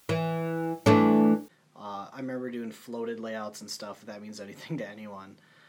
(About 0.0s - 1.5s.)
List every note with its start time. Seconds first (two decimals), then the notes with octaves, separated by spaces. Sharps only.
0.09 E3
0.86 E3 A3 D4